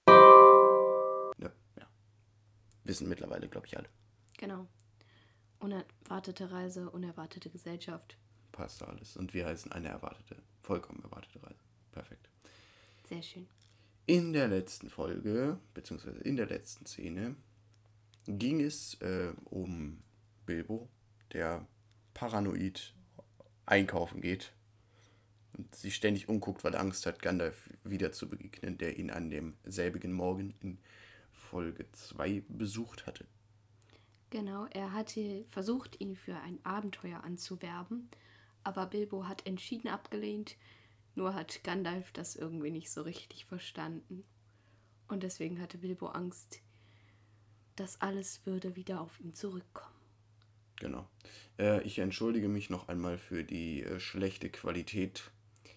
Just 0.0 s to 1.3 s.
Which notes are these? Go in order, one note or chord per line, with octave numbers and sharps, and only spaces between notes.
G4 C5 D#5 B5 C6 D6